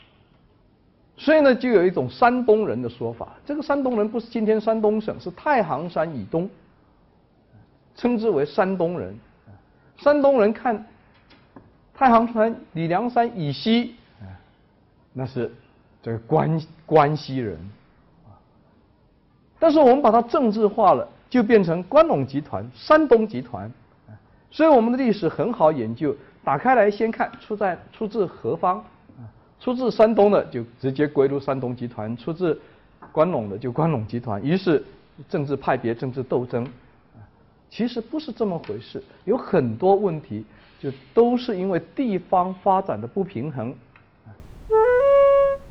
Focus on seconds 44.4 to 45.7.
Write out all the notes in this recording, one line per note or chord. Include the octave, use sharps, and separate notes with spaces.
A4
B4
C#5